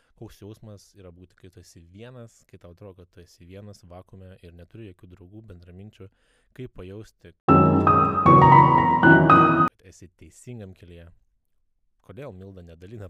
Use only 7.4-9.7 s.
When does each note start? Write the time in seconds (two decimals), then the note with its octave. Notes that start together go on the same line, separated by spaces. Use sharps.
7.48 F#2 D#3 G#3 C#4 E6
7.87 D#6
8.25 E2 C#3 F#3 B3 C#6
8.42 A#5
8.52 B5
8.78 A#5
9.03 E2 D#3 F#3 C#4 E4 F#6
9.30 D#6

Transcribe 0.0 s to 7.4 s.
koks jausmas yra būti, kai tu esi vienas, kai tau atrodo, kad tu esi vienas vakume ir neturi jokių draugų, bendraminčių, kaip pajausti,